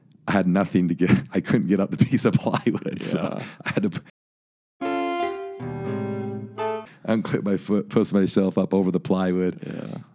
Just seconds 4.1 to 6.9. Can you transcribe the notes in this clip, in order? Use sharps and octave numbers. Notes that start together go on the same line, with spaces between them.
C#4 F4 A4
G4 F5
D#2 B2 G3
A2 C3 G#3
A3 G#4 A5